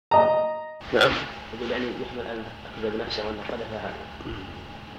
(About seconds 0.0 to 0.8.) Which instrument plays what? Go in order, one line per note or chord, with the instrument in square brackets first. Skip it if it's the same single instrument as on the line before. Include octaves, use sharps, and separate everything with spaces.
[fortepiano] D#5 A#5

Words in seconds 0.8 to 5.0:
نعم. يقول يعني يحمل أن أخذ بنفسه وأن قذفها